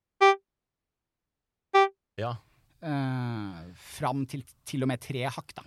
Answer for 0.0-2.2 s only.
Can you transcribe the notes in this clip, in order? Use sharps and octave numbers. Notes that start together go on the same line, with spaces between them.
G4
G4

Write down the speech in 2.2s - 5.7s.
Ja. Eh, fram til til og med tre hakk, da.